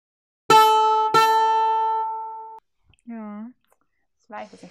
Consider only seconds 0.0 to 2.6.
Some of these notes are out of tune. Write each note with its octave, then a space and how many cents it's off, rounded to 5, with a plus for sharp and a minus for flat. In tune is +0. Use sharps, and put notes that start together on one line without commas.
A4 -15
A4 +15